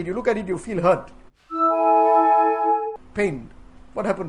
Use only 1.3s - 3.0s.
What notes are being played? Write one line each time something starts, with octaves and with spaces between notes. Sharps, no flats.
E4 E6
A4 G#5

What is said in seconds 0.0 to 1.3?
it. You look at it, you feel hurt,